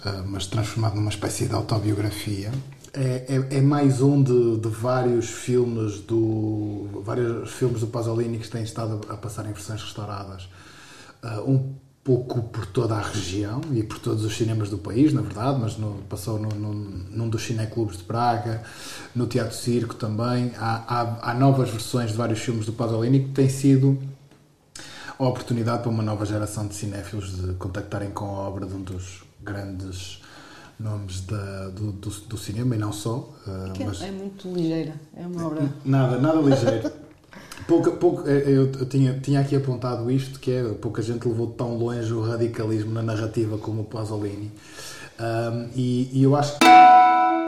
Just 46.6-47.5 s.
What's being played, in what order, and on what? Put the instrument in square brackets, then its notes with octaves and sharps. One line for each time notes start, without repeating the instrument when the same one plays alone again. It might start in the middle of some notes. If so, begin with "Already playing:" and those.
[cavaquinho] E4 F#5